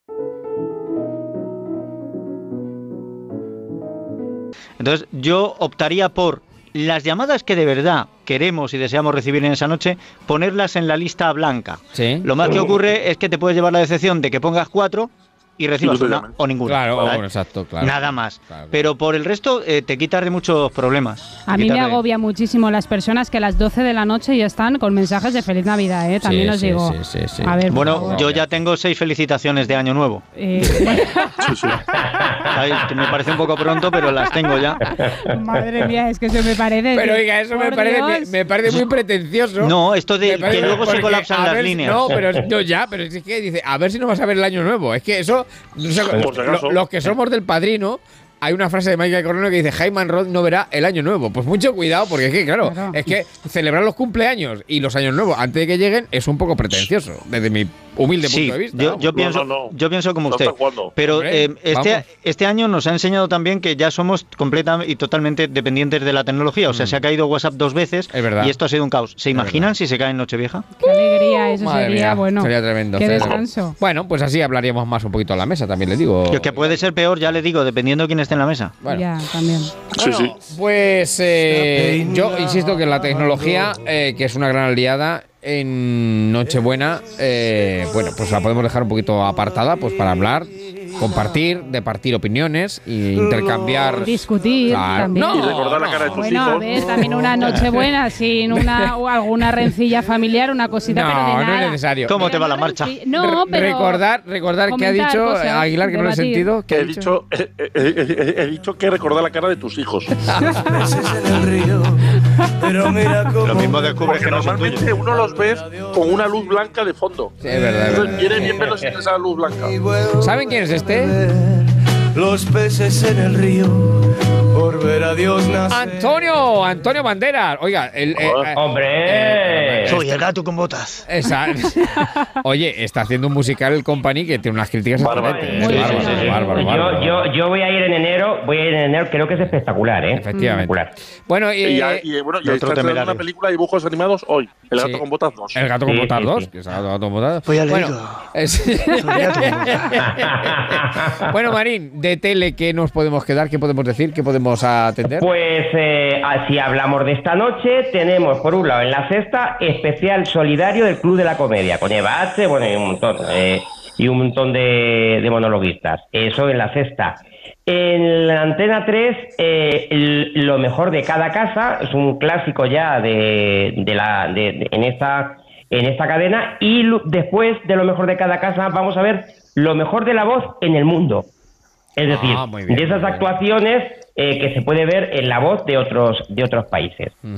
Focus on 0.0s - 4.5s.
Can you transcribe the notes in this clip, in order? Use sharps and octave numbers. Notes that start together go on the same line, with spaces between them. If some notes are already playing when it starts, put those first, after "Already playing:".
A4
C#3 B4
A4
E3
G#4
E4
B2 D#4
F#3
E4
B2 D#4
C#4
F#3
C#4
B2 B3
F#3
A2 C#4
E3
D#4
A2 C#4
B3